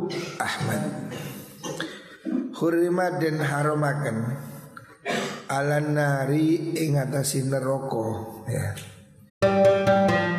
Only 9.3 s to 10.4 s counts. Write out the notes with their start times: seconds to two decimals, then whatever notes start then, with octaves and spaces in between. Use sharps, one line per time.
9.42 G3
9.65 G3
9.87 G3
10.08 F3